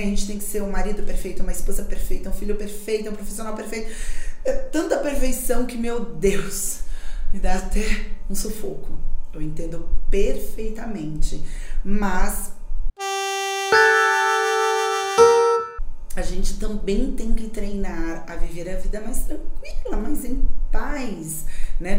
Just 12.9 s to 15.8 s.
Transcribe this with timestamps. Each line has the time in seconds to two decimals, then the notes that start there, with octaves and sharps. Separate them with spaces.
12.99 G4
13.72 A4 F#6 G#6 A6
15.18 A#4 E6